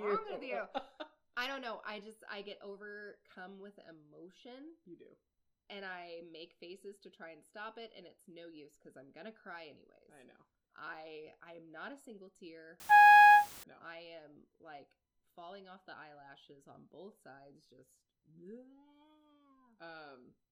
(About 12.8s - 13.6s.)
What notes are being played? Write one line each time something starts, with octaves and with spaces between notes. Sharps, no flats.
G#5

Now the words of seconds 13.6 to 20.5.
No. I am like falling off the eyelashes on both sides just Um,